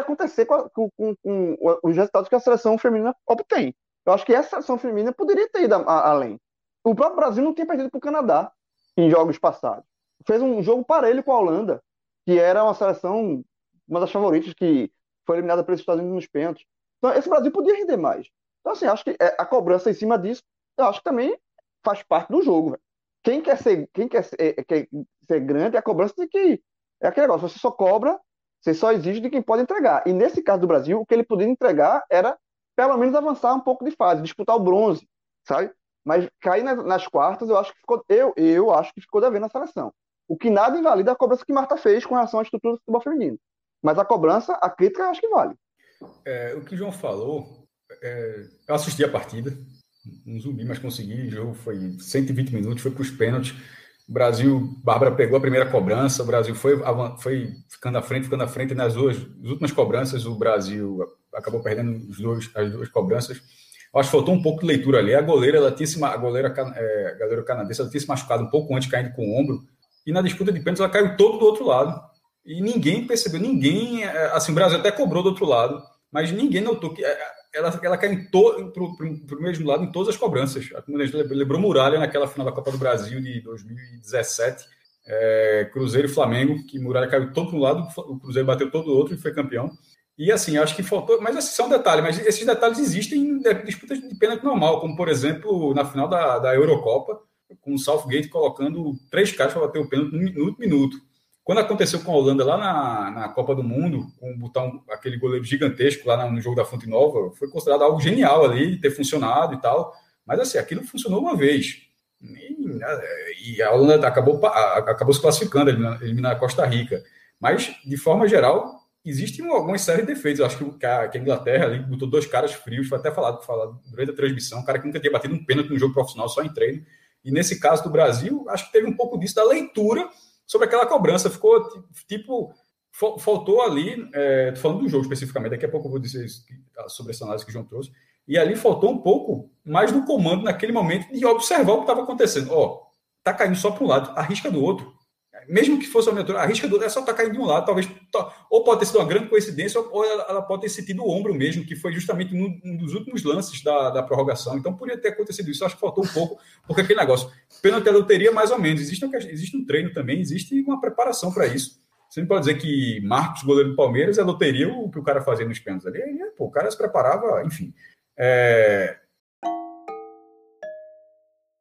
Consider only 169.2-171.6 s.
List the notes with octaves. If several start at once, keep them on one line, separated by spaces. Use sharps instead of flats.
C#4 E4 F5 C#6
A4 G5
D#5